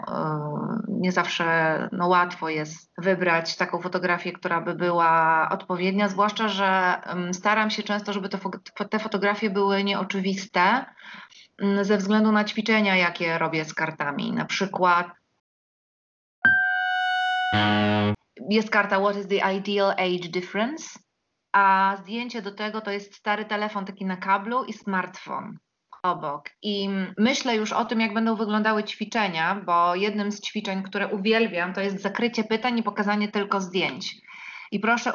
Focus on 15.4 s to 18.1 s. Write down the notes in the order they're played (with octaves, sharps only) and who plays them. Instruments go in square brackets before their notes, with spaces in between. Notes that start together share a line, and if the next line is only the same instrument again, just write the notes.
[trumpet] F#5 [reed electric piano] G6
[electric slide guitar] G#2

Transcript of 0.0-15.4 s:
e, nie zawsze no, łatwo jest wybrać taką fotografię, która by była odpowiednia, zwłaszcza, że staram się często, żeby te fotografie były nieoczywiste ze względu na ćwiczenia, jakie robię z kartami. Na przykład